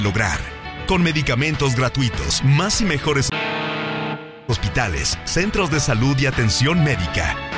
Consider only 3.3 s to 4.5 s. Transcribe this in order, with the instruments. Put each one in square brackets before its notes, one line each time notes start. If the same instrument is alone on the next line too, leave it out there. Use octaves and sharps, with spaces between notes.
[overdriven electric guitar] D#3 A3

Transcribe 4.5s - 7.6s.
hospitales, centros de salud y atención médica.